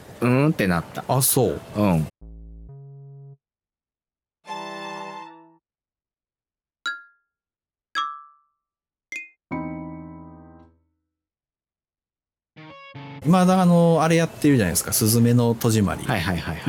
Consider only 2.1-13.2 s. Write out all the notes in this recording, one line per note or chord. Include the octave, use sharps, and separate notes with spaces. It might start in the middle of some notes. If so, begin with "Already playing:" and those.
A1
C#3
E3 G3 A5 A#5 C6
F6 G#6
D6 E6 G#6
C7 D#7
E2 C4 D#4 B5 C#7
D#3
C#5
C#3 A4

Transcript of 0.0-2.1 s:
うーんってなった。あそううん。